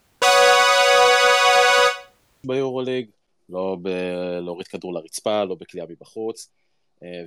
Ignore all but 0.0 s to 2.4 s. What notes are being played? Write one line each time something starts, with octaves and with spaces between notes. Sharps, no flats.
B4 C#5 F#5 D#6